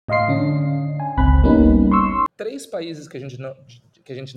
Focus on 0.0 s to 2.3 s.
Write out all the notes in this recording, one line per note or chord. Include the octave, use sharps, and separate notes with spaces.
A2 D#5 F5 C6 C7
D3 C#4 D4
G#5
G1 C#2 C4 B5 F#6
G3 A#3 B3 C#4 D#4
C6 C#6 E6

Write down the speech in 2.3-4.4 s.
três países que a, gente não, que a gente